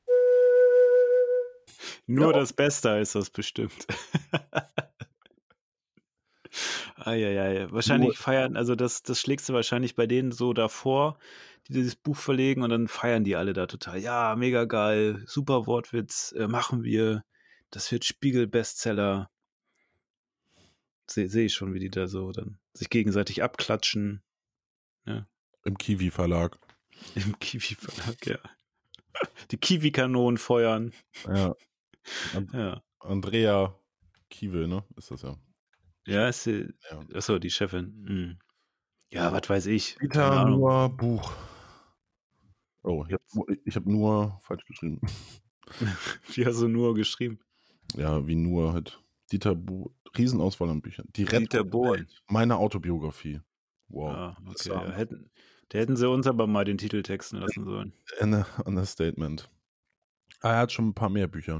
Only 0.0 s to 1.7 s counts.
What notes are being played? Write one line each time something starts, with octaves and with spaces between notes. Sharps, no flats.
B4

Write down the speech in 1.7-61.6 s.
Nur Ja. das Beste ist das bestimmt. Eieiei. Wahrscheinlich Nur- feiern, also das, das schlägst du wahrscheinlich bei denen so davor, die dieses Buch verlegen und dann feiern die alle da total. Ja, mega geil, super Wortwitz, äh, machen wir. Das wird Spiegel-Bestseller. Sehe seh ich schon, wie die da so dann sich gegenseitig abklatschen im Kiwi Verlag. im Kiwi-Verlag, ja. Die Kiwi-Kanonen feuern. Ja. And Ja. Andrea Kiewel, ne? Ist das ja. Ja, ist die, Ja. achso, die Chefin. Hm. Ja, was weiß ich. Peter nur Buch. Oh, ich habe ich hab nur falsch geschrieben. Die hast du nur geschrieben. Ja, wie nur halt. Dieter Bu Riesenauswahl an Büchern. Die Rettung Dieter Bohlen. Welt. Meine Autobiografie. Wow. Ah, okay. Ja, hätten, da hätten sie uns aber mal den Titel texten lassen sollen. ein Understatement. Ah, Er hat schon ein paar mehr Bücher.